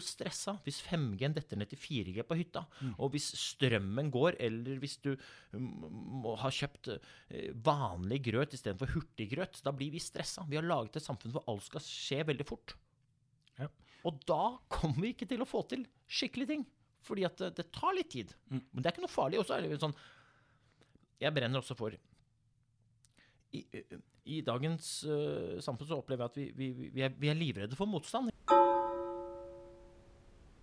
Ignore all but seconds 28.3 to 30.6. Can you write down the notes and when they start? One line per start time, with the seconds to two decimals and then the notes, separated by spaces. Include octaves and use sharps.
28.48 F4 C#5 A5 D#6 E6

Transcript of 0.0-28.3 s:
jo stressa hvis 5G detter ned til 4G på hytta. Og hvis strømmen går, eller hvis du mm, må ha kjøpt eh, vanlig grøt istedenfor hurtiggrøt, da blir vi stressa. Vi har laget et samfunn hvor alt skal skje veldig fort. Ja. Og da kommer vi ikke til å få til skikkelige ting. Fordi at det, det tar litt tid. Men det er ikke noe farlig. Og så er det jo sånn Jeg brenner også for i, i dagens uh, samfunn så opplever jeg at vi, vi, vi, er, vi er livredde for motstand.